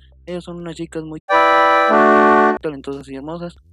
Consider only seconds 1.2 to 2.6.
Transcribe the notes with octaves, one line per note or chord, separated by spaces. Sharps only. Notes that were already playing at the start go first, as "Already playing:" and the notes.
E4 B4 D5 G5
A3 D4 F#4